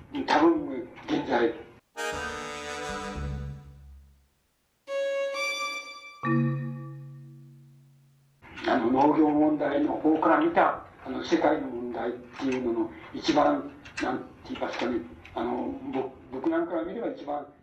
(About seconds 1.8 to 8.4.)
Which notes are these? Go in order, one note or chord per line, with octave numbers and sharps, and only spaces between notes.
A#3 D#4 G#4
D#2 D3 B3
G3
C#2
C#5
D6
C#3 A#3 E4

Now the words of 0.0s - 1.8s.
多分現在、